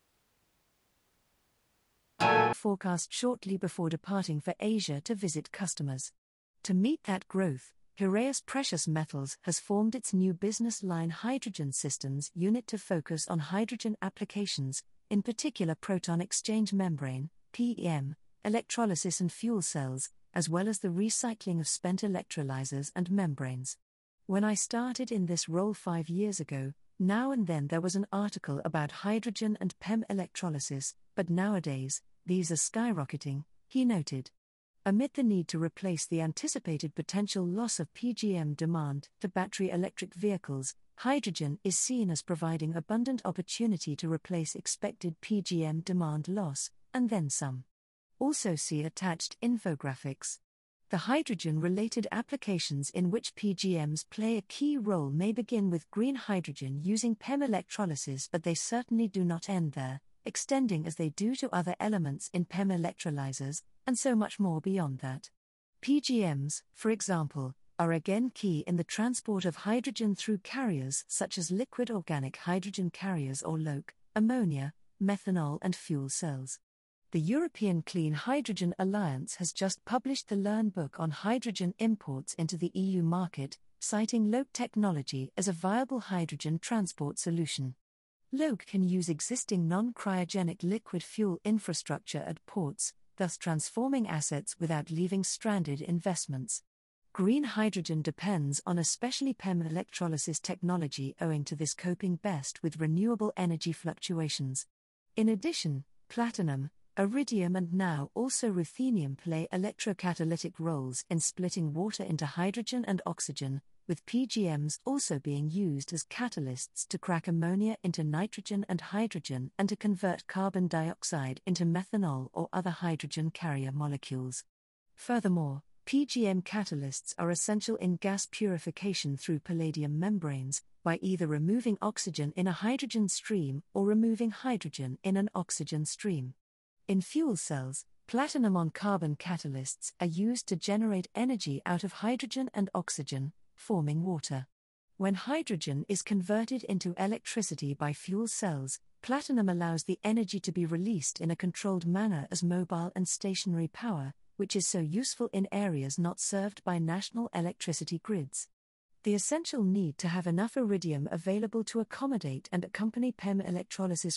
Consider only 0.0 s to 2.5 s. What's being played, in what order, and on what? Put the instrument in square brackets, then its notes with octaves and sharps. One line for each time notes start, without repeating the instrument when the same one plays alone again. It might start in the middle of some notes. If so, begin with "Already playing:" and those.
[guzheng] A#2 F#3 [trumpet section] A3 A4 G#5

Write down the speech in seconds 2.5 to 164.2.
forecast shortly before departing for Asia to visit customers. To meet that growth, Heraeus Precious Metals has formed its new business line Hydrogen Systems unit to focus on hydrogen applications, in particular proton exchange membrane, PEM, electrolysis and fuel cells, as well as the recycling of spent electrolyzers and membranes. When I started in this role five years ago, now and then there was an article about hydrogen and PEM electrolysis, but nowadays, these are skyrocketing, he noted. Amid the need to replace the anticipated potential loss of PGM demand to battery electric vehicles, hydrogen is seen as providing abundant opportunity to replace expected PGM demand loss, and then some. Also, see attached infographics. The hydrogen related applications in which PGMs play a key role may begin with green hydrogen using PEM electrolysis, but they certainly do not end there, extending as they do to other elements in PEM electrolyzers, and so much more beyond that. PGMs, for example, are again key in the transport of hydrogen through carriers such as liquid organic hydrogen carriers or LOHC, ammonia, methanol, and fuel cells. The European Clean Hydrogen Alliance has just published the Learn book on hydrogen imports into the EU market, citing LOHC technology as a viable hydrogen transport solution. LOHC can use existing non cryogenic liquid fuel infrastructure at ports, thus transforming assets without leaving stranded investments. Green hydrogen depends on especially PEM electrolysis technology owing to this coping best with renewable energy fluctuations. In addition, platinum, iridium, and now also ruthenium play electrocatalytic roles in splitting water into hydrogen and oxygen, with PGMs also being used as catalysts to crack ammonia into nitrogen and hydrogen and to convert carbon dioxide into methanol or other hydrogen carrier molecules. Furthermore, PGM catalysts are essential in gas purification through palladium membranes, by either removing oxygen in a hydrogen stream or removing hydrogen in an oxygen stream. In fuel cells, platinum on carbon catalysts are used to generate energy out of hydrogen and oxygen, forming water. When hydrogen is converted into electricity by fuel cells, platinum allows the energy to be released in a controlled manner as mobile and stationary power, which is so useful in areas not served by national electricity grids. The essential need to have enough iridium available to accommodate and accompany PEM electrolysis